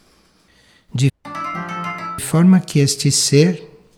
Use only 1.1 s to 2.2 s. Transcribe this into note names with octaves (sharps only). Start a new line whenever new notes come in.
D4
E4
F4
F3 G4
A4
F4
E4